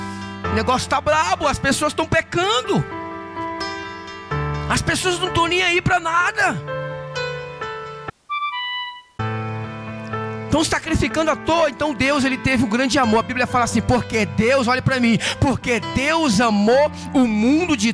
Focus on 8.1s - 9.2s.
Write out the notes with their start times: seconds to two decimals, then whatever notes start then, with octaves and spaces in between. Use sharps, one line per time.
8.30 D6
8.41 D6
8.52 B5